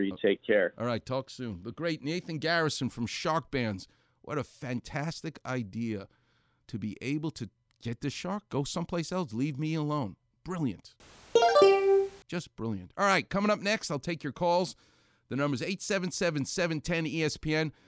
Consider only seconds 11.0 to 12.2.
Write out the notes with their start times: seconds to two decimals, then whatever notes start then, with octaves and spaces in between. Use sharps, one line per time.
11.35 A#4
11.42 F5
11.49 G5
11.55 D5
11.62 G4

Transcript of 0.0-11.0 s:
You take care. All right, talk soon. The great Nathan Garrison from Sharkbanz. What a fantastic idea to be able to get the shark, go someplace else, leave me alone. Brilliant.